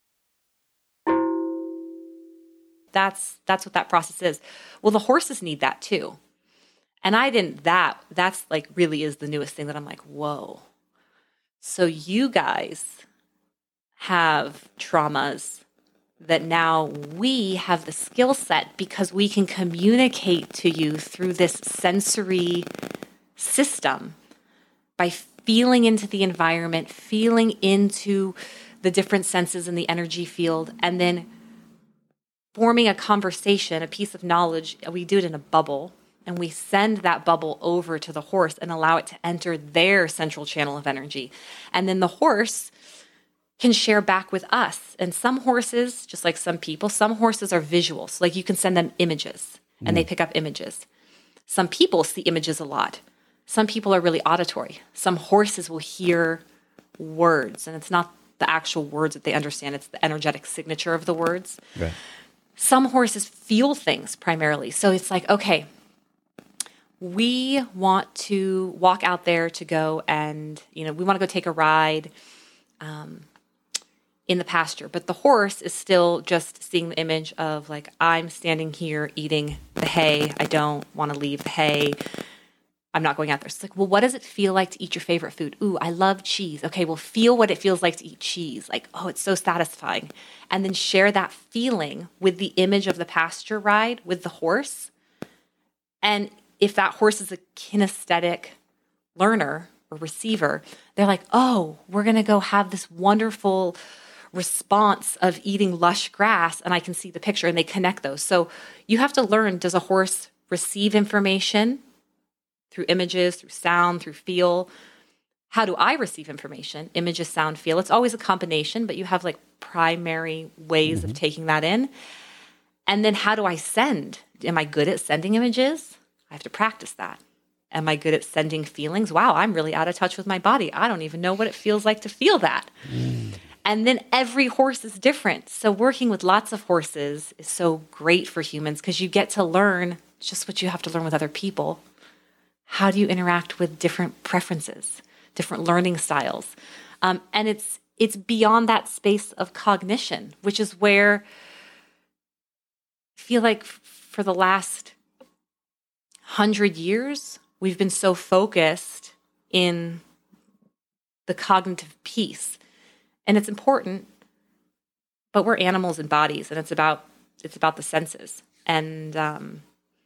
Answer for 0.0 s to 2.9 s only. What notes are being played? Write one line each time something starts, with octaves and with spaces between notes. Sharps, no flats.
E4 F#4 C5